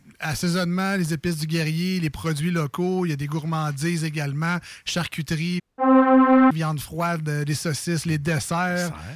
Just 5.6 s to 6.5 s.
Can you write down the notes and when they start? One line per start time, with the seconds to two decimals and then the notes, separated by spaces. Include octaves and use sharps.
5.78 C4
6.12 C4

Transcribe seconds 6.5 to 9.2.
viande froide, euh, les saucisses, les desserts,